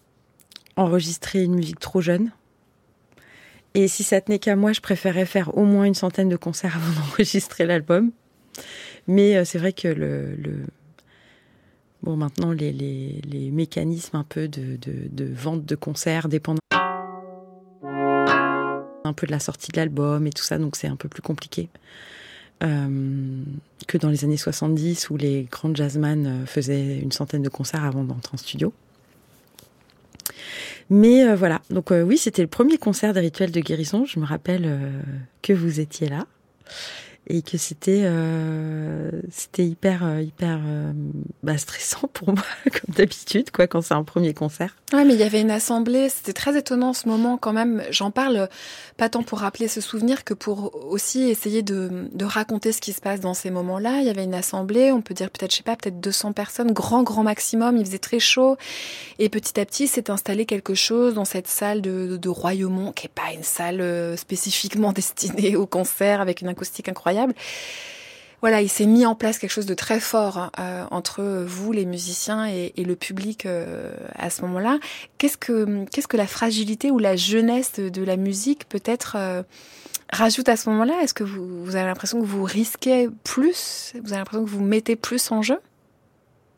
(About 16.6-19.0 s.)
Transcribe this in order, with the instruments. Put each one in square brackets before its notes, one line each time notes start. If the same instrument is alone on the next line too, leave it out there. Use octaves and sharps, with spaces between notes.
[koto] F#3 G4
[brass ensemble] C#3 F4
[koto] B3 C#4 E4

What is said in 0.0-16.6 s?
enregistrer une musique trop jeune. Et si ça tenait qu'à moi, je préférais faire au moins une centaine de concerts avant d'enregistrer l'album. Mais c'est vrai que le Bon, maintenant, les, les, les, mécanismes un peu de, de, de, vente de concerts dépendent